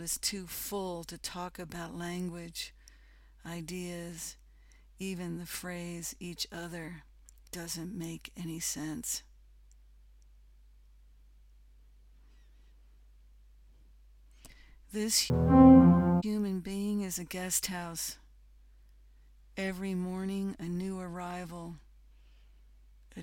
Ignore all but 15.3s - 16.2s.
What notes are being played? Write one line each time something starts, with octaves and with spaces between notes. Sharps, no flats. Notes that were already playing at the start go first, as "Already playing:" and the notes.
Already playing: E2 B2
C4
F3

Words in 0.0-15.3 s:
is too full to talk about language, ideas, even the phrase each other doesn't make any sense. This